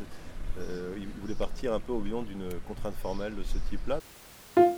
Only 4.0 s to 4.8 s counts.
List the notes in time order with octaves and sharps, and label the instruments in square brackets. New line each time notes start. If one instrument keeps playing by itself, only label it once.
[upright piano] F4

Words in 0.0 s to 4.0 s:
euh, il voulait partir un peu au lion d'une contrainte formelle de ce type-là.